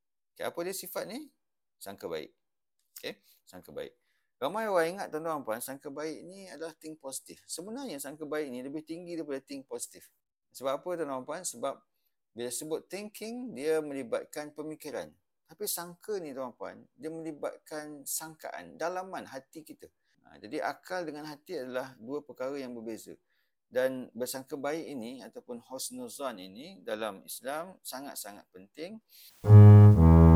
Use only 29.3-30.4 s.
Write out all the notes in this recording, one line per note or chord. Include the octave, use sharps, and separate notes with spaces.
G#2
E2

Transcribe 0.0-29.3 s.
Okay, apa dia sifat ni? Sangka baik. Okay, sangka baik. Ramai orang ingat tuan-tuan dan puan, sangka baik ni adalah think positif. Sebenarnya sangka baik ni lebih tinggi daripada think positif. Sebab apa tuan-tuan dan puan? Sebab bila sebut thinking, dia melibatkan pemikiran. Tapi sangka ni tuan-tuan dia melibatkan sangkaan, dalaman hati kita. Ha, jadi akal dengan hati adalah dua perkara yang berbeza dan bersangka baik ini ataupun husnuzan ini dalam Islam sangat-sangat penting